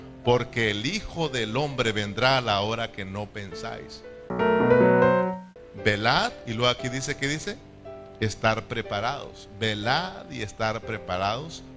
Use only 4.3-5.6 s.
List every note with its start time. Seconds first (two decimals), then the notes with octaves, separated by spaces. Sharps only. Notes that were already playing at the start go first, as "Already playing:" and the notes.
Already playing: B1
4.39 A3 A#4
4.60 B2
4.70 B4
4.80 F#3
5.02 C5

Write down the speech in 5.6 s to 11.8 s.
Velad, y luego aquí dice, ¿qué dice? estar preparados, velad y estar preparados